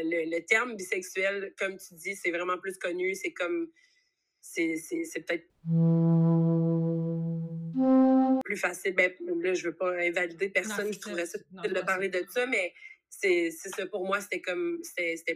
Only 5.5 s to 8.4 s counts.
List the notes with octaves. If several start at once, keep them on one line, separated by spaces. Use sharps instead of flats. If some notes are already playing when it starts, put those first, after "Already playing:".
E3
C4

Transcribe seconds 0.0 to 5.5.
le, terme bisexuel comme tu dis c'est vraiment plus connu c'est comme c'est, peut-être